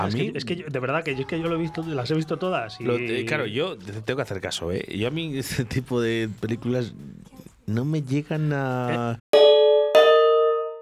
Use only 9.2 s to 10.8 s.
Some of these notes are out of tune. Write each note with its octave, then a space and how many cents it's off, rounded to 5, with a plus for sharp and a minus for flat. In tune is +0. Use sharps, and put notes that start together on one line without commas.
A4 -35 D5 +0
A#4 -20 D#5 +0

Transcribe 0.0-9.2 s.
A Es, mí- que, es que yo- de verdad que yo, es que yo lo he visto, las he visto todas. Y, Lo- eh, claro, yo tengo que hacer caso, ¿eh? Yo a mí este tipo de películas no me llegan a...